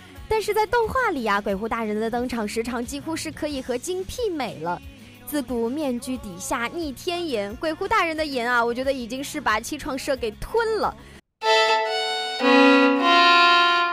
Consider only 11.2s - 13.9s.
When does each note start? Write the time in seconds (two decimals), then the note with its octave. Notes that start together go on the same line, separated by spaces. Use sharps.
11.43 A4 E5
11.88 F#5
12.40 B3 C#4
12.99 F4 F#4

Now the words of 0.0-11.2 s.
但是在动画里啊，鬼狐大人的登场时长几乎是可以和金媲美了。自古面具底下逆天眼，鬼狐大人的眼啊，我觉得已经是把七创社给吞了。